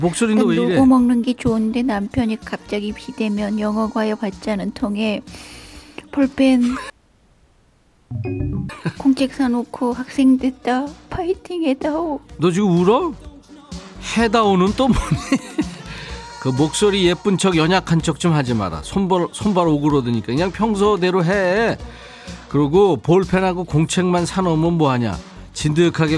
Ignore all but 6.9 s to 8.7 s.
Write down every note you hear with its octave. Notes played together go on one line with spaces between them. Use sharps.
G#2 B2
G#2 C#4 F4 F#4 D#7
A1 F2 C3 D4
C#3 F3 G3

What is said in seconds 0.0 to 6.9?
목소리 너난왜 이래? 먹는 게 좋은데 남편이 갑자기 비대면 영어 과외 않은 통에 볼펜